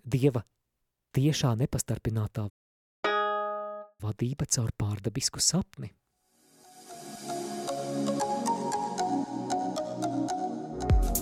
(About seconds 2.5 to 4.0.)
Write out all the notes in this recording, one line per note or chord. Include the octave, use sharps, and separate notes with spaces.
G#3 G#4